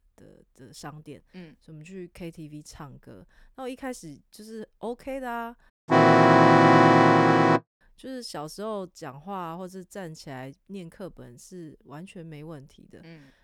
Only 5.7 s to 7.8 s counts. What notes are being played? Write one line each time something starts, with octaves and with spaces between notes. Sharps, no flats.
A#2 D#3 E3 C4 E4 F#4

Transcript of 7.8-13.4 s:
就是小时候讲话或是站起来念课本是完全没问题的，嗯。